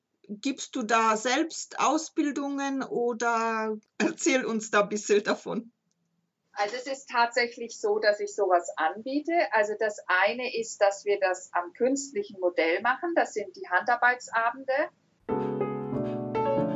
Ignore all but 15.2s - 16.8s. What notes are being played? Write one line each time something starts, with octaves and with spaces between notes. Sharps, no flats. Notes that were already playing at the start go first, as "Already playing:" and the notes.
C#3 G#3 B3 F#4 A4
G#4
B2 A3 D4 F#4
A4
C#5
D3 F3 A3 C#4